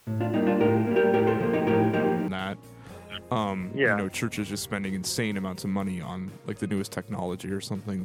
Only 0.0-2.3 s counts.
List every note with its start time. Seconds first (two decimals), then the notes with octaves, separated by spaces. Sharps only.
0.07 A2
0.20 D4 F4
0.34 G3 A#3 D#4
0.47 D4 F4
0.60 A2 G4 A#4
0.87 G3 A#3
0.96 G4 A#4
1.13 A2 G4 A#4
1.27 A4 C5
1.40 F3 A#3
1.53 D#4 G4
1.66 A2 G4 A#4
1.93 F3 A#3 D#4 G4